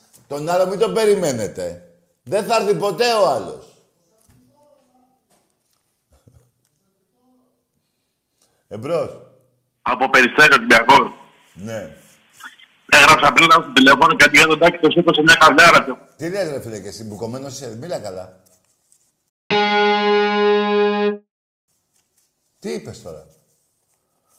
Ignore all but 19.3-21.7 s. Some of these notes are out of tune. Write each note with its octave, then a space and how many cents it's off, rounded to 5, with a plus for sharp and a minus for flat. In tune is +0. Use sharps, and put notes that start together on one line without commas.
G#3 -15 G#4 +0